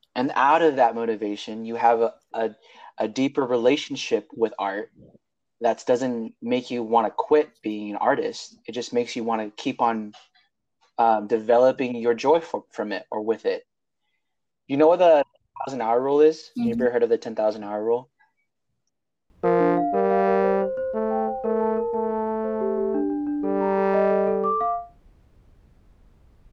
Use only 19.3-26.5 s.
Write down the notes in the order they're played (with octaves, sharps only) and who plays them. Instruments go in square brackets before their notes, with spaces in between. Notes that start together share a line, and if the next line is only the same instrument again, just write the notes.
[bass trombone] F3 [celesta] A#4
[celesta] D4
F5
[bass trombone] G3 [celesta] A#4
[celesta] F5
A#4
C5
C5
C5
[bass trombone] A3 [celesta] C5
[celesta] G5
C5
[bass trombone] A3 [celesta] A#4
[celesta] A5
A#4
[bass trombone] A3 [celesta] A5
[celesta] A5
A5
C5
G4
G4
D4
D4
D4
[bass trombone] G3 [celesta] A4
[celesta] A#5
A4
D#5
A4
A4
D6
F5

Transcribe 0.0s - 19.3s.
And out of that motivation, you have a, a, a deeper relationship with art that doesn't make you want to quit being an artist. It just makes you want to keep on um, developing your joy for, from it or with it. You know what the thousand hour rule is? You Mhm. ever heard of the 10,000 hour rule?